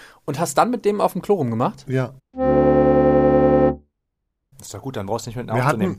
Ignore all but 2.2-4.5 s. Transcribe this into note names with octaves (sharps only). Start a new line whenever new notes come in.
D2 C4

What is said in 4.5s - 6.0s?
Ist doch gut, dann brauchst du nicht mit Wir hatten, nehmen.